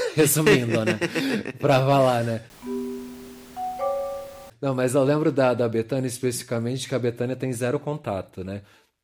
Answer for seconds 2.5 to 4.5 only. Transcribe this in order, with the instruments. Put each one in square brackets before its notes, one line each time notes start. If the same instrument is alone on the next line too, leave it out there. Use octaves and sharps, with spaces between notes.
[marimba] B3 G4
F#5
C5 C#5 G5 D6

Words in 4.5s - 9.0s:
Não, mas eu lembro da, da Betânia especificamente que a Betânia tem zero contato, né?